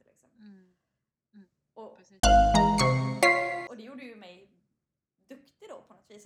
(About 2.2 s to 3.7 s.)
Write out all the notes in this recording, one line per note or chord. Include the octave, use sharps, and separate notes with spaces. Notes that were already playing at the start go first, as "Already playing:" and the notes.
G#1 F5 F#6
E3 G#3 A#5
C3 C#6 C7
F4 C#5 B6 C7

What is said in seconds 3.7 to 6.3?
och det gjorde ju mig duktig då på något vis.